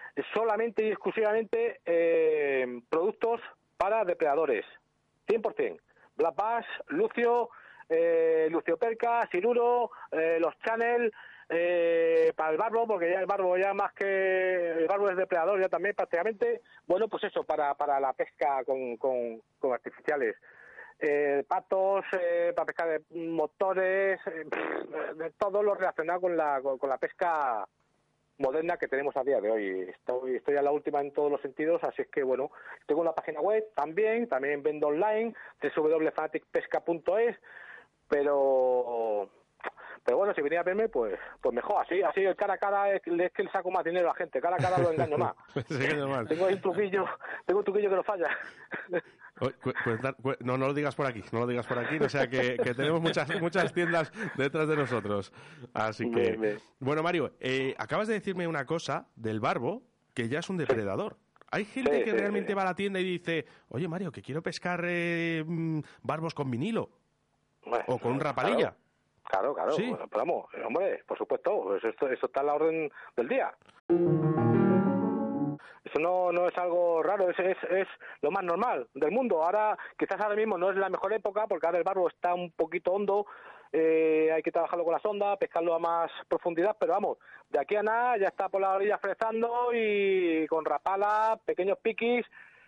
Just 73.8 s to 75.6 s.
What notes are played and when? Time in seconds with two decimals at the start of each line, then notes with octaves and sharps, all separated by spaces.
73.90 F3
74.06 D#3
74.22 D#3
74.37 A#2
74.54 G3
74.70 F#3
74.86 C#4
75.02 A3
75.18 C#4
75.34 D3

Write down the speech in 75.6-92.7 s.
Eso no, no es algo raro, es, es, es lo más normal del mundo. Ahora, quizás ahora mismo no es la mejor época, porque ahora el barro está un poquito hondo, eh, hay que trabajarlo con la sonda, pescarlo a más profundidad, pero vamos, de aquí a nada ya está por la orilla frezando y con rapala, pequeños piquis,